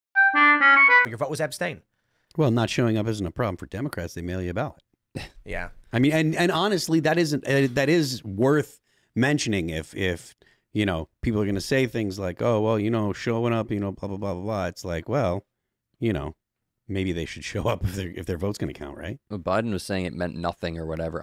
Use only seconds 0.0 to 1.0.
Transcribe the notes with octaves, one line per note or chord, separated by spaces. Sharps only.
G5
D4
C#4
C#6
B4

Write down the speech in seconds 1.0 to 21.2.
Your vote was abstain. Well, not showing up isn't a problem for Democrats. They mail you a ballot. Yeah. I mean, and and honestly, that isn't uh, that is worth mentioning. If if you know people are going to say things like, "Oh, well, you know, showing up, you know, blah blah blah blah blah," it's like, well, you know, maybe they should show up if their if their vote's going to count, right? But Biden was saying it meant nothing or whatever.